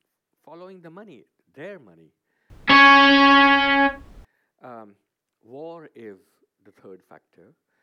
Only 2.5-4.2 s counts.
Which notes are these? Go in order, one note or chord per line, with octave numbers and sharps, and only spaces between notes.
C#4 C#5